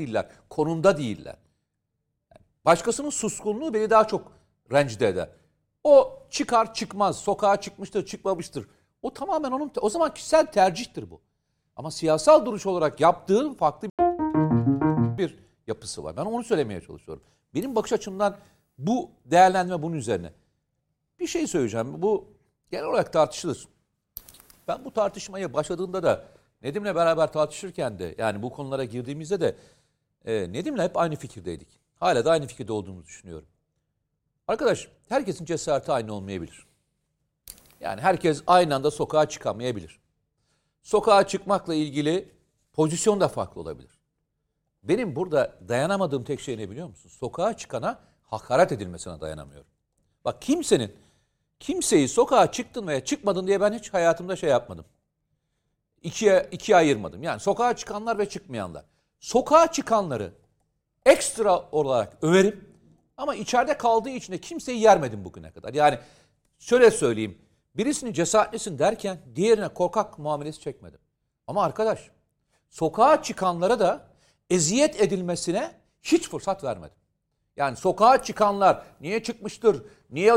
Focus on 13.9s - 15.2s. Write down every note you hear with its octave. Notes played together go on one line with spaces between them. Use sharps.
F4
D#4
D#3
A#2
C#3
D#3
A#2